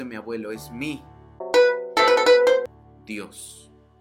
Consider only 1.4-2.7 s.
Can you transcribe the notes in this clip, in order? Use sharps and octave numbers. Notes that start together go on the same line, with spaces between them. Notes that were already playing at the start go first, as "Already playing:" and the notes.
Already playing: C3 F#3
B4
B2 A3 C4 A4
B4
A4
B4
C5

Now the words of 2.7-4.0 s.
Dios.